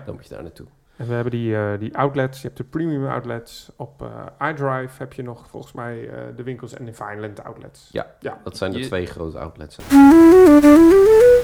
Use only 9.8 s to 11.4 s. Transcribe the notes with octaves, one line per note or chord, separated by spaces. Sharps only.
C#4
E4
F#4
D4
D4
E4
G4
A4
B4